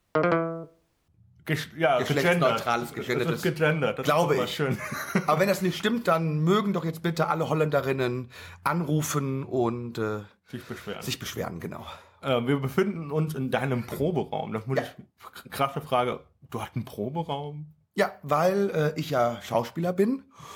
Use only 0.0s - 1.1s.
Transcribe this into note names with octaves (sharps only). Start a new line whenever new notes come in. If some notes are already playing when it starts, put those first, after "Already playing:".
D#3
F3
E3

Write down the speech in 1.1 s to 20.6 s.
Gesch ja, geschlechtsneutrales, gegendert. gegendertes- gegendert. Das Glaube ist ich. schön. Aber wenn das nicht stimmt, dann mögen doch jetzt bitte alle Holländerinnen anrufen und äh, Sich beschweren. sich beschweren, genau. äh, wir befinden uns in deinem Proberaum. Das muss Ja. ich, krasse Frage. Du hast einen Proberaum? Ja, weil äh, ich ja Schauspieler bin